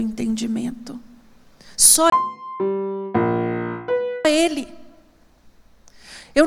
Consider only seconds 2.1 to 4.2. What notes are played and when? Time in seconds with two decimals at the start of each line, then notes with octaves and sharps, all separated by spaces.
2.12 C6
2.60 G3
3.14 A#1
3.88 B4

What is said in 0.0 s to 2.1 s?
entendimento. Só